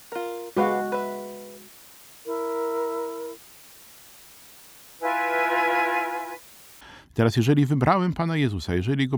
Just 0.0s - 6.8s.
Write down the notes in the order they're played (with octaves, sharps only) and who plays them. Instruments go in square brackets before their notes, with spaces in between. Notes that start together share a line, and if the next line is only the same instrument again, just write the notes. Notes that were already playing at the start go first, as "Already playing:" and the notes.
[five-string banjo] F4 A#4
[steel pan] G#3 F#4 [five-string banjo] G4 B4 F5
[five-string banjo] B4 E5
[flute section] E4 A#4
E4 F4 B4 G#5